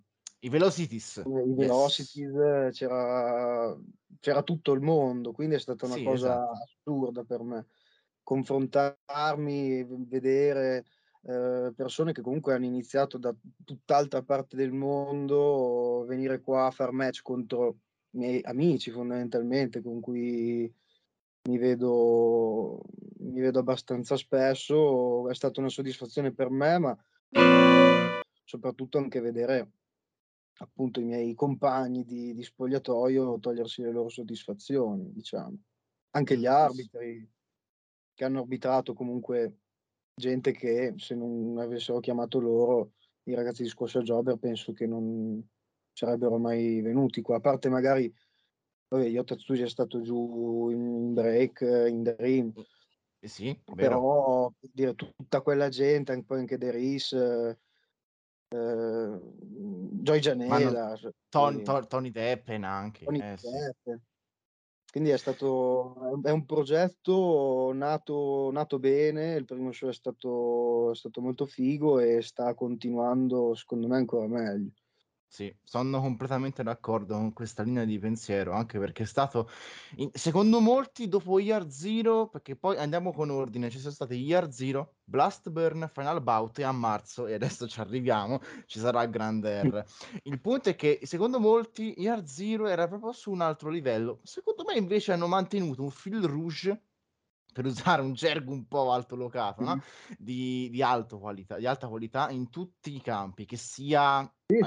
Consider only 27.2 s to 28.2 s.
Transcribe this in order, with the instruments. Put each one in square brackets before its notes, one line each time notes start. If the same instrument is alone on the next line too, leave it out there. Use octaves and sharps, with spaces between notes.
[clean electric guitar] A#2 F3 [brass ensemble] C4 C#5 [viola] B4 D5